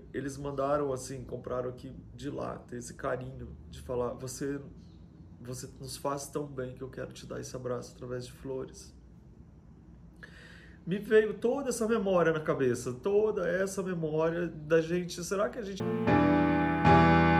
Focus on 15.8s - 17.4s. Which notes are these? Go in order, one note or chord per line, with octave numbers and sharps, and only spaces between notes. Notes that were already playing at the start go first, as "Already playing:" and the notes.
Already playing: A#2 F3 A3
E2 E3 G3 D4
E2 E3 G3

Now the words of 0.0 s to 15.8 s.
eles mandaram assim, compraram aqui de lá, ter esse carinho de falar, você você nos faz tão bem que eu quero te dar esse abraço através de flores. Me veio toda essa memória na cabeça, toda essa memória da gente. Será que a gente